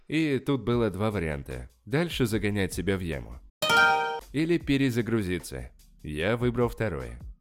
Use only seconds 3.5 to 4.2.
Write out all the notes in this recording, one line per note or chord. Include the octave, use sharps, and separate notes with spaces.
D#5
A#4
G5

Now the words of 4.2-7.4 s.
Или перезагрузиться. Я выбрал второе.